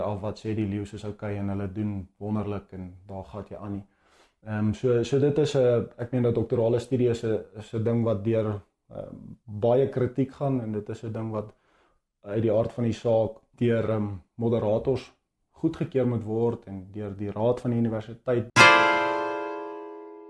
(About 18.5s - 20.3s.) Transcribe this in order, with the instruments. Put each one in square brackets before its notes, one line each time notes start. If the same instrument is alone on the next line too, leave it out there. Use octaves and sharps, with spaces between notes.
[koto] E4 F4 G#4 A4 C5 D5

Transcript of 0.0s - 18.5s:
af wat sê die leeu is okay en hulle doen wonderlik en daar gaan jy aan nie. Ehm um, so so dit is 'n ek meen dat doktorale studie is 'n is 'n ding wat deur um, baie kritiek gaan en dit is 'n ding wat uit die aard van die saak deur um, moderators goedgekeur moet word en deur die raad van die universiteit